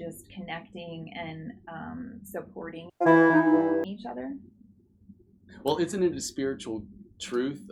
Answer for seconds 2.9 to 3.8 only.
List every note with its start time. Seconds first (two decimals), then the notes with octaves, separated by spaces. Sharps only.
2.99 F4
3.04 E3 E4
3.28 E3 D#4
3.40 E4
3.52 G2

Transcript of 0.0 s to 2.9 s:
just connecting and um, supporting